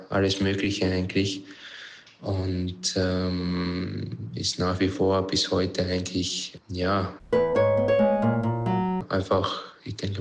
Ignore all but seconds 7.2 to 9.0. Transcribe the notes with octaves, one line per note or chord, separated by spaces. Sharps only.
E2 B4
G#2 C#5
B3
C#5
G#3
A#2
A#2
F#3